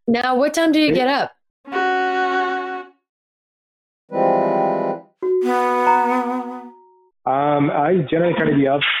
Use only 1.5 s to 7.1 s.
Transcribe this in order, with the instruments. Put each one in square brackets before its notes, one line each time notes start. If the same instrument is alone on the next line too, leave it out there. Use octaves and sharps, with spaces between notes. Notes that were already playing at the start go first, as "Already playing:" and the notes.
[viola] C#4 F#4
[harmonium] E3 F3 G3 G#3 C4 B4
[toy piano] F#4
[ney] B3
[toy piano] A#5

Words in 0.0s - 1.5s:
Now, what time do you get up?